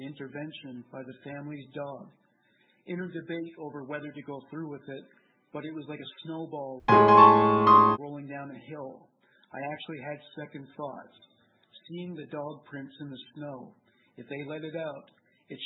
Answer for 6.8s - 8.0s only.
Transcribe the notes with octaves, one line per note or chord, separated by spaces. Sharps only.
A2 G#3 G#5 C6
G#5 C6
A5 C#6
C6 D#6